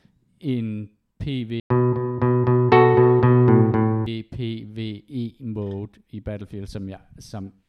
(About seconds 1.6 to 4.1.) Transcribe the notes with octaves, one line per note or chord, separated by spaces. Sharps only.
B2
B2
B2
B2
B2 F#4 A4
B2
B2
A2
A2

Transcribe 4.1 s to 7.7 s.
PvPvE-mode i Battlefield, som jeg, som